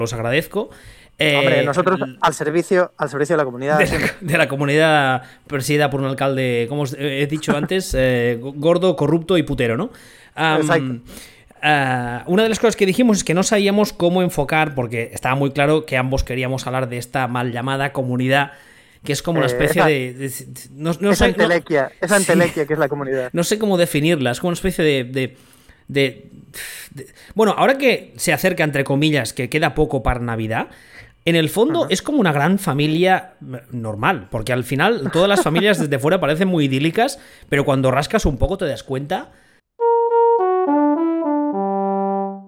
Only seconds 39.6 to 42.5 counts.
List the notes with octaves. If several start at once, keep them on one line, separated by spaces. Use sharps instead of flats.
A#4
A#4
F#4
D4
E4
D4
G3